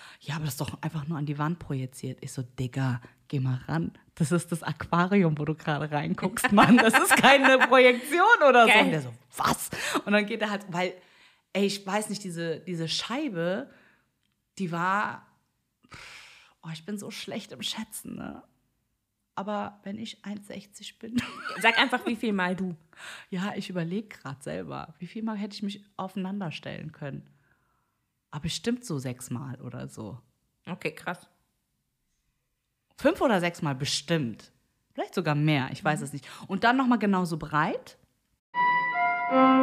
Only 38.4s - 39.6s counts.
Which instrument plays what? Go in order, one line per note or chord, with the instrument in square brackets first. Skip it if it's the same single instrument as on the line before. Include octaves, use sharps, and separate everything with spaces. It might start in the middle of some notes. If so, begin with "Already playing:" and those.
[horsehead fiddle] B5
F5
C4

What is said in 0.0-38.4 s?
Ja, aber das ist doch einfach nur an die Wand projiziert. Ich so, Digga, geh mal ran. Das ist das Aquarium, wo du gerade reinguckst, Mann. Das ist keine Projektion oder so. Geil. Und der so, was? Und dann geht er halt, weil, ey, ich weiß nicht, diese, diese Scheibe, die war, oh, ich bin so schlecht im Schätzen, ne? Aber wenn ich 1,60 bin, Sag einfach, wie viel Mal du. ja, ich überlege gerade selber, wie viel Mal hätte ich mich aufeinander stellen können? Aber bestimmt so sechsmal oder so. Okay, krass. Fünf oder sechsmal bestimmt. Vielleicht sogar mehr, ich weiß es nicht. Und dann nochmal genauso breit.